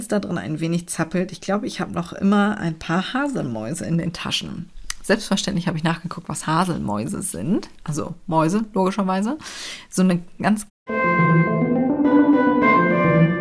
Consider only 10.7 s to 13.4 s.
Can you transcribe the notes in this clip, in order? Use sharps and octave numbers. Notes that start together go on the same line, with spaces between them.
A3 C5
F3
E3
F3
A3
B3
C4
D4
D4 B4
D4
C4 B4
B3
A3 C5
F3
F3 D5
E3
F3